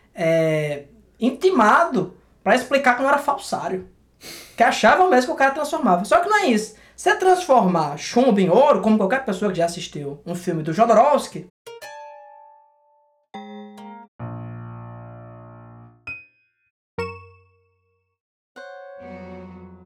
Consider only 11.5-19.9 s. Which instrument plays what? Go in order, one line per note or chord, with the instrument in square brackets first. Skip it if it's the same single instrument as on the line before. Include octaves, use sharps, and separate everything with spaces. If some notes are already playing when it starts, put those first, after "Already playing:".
[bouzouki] A#4
D5 G#5 A5
[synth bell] G#3 G#4 G5
[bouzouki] A#3
[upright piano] A#1
D#7
[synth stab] F#2 A#4 C#6 E7
[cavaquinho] C5 F#5 [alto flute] C#5
[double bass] F2 F#3 [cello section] G3 B3 F#4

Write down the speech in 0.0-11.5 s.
é, intimado para explicar que não era falsário que achavam mesmo que o cara transformava. Só que não é isso. Você transformar chumbo em ouro, como qualquer pessoa que já assistiu um filme do Jodorowsky